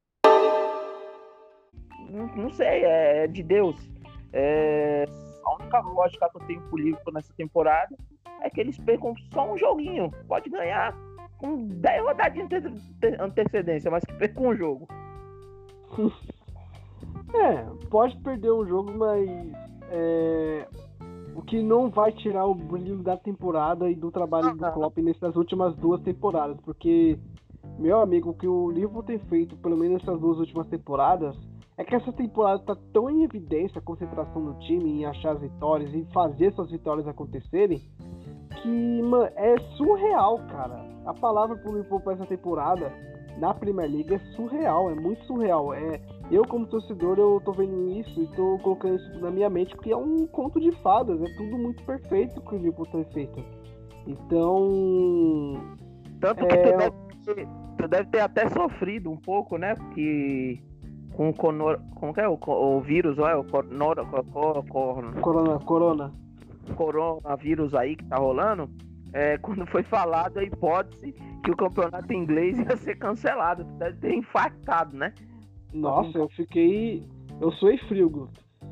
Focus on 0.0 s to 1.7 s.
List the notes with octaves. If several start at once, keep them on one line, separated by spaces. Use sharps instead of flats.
G4 A4 D#5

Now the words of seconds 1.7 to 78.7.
Não, não sei, é de Deus. É, a única lógica que eu tenho pro Liverpool nessa temporada é que eles percam só um joguinho. Pode ganhar com 10 rodadas de antecedência, mas que percam um jogo. É, pode perder um jogo, mas é, o que não vai tirar o brilho da temporada e do trabalho do Klopp nessas últimas duas temporadas, porque meu amigo, o que o Liverpool tem feito, pelo menos nessas duas últimas temporadas, é que essa temporada tá tão em evidência a concentração do time em achar as vitórias e fazer essas vitórias acontecerem, que mano, é surreal, cara. A palavra pro Liverpool pra essa temporada na Premier League é surreal, é muito surreal. É, eu, como torcedor, eu tô vendo isso e tô colocando isso na minha mente, porque é um conto de fadas, é tudo muito perfeito que o Liverpool tem feito. Então. Tanto que é... tu, deve ter, tu deve ter até sofrido um pouco, né? Porque com o conor, como que é o, o vírus, é o corona, corona, corona, coronavírus aí que tá rolando, é, quando foi falado a hipótese que o campeonato inglês ia ser cancelado, deve ter infartado, né? Nossa, eu fiquei. Eu sou frio, Guto.